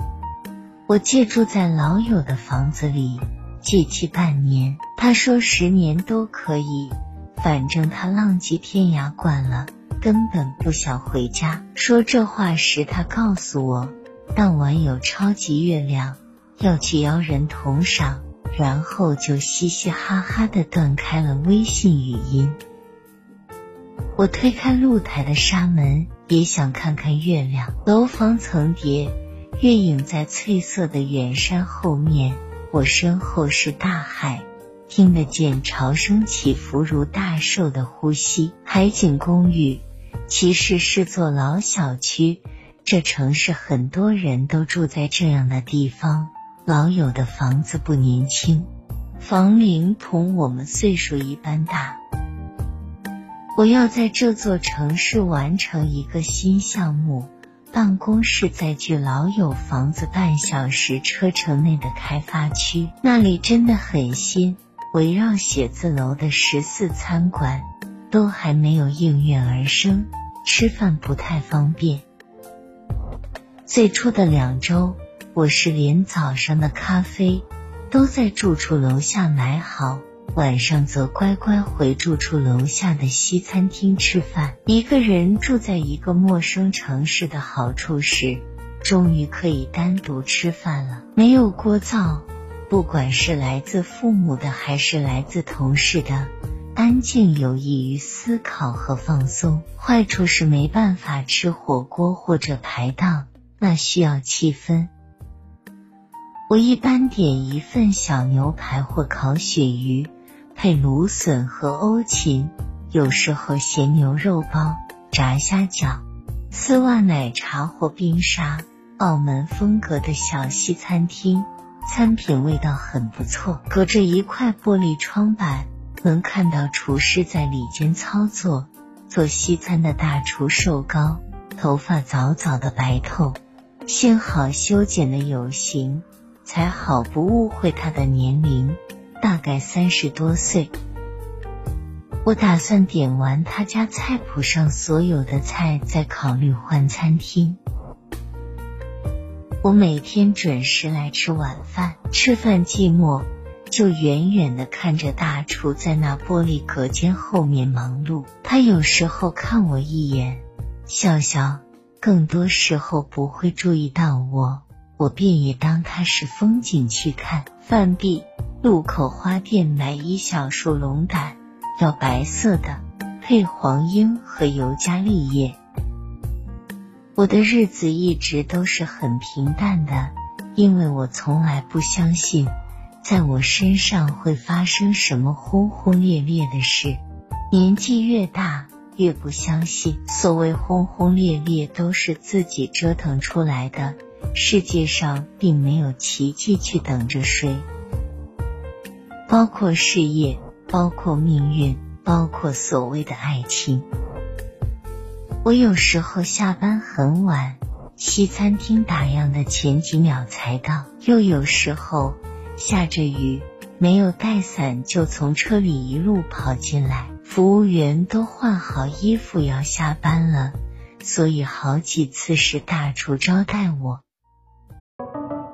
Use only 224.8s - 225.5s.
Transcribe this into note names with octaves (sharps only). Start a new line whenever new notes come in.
B3 C#5
D4 D#5
D4 E5